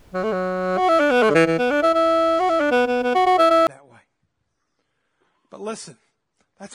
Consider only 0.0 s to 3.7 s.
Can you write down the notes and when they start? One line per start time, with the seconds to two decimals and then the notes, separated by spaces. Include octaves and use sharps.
0.14 F#3
0.23 A3
0.32 F#3
0.77 F#4
0.89 E4
1.00 D4
1.11 B3
1.23 A3
1.30 D3
1.35 E3
1.46 E3
1.58 B3
1.71 D4
1.83 E4
1.94 E4
2.40 F#4
2.50 E4
2.60 D4
2.71 B3
2.87 B3
3.03 B3
3.15 F#4
3.27 F#4
3.38 E4
3.51 E4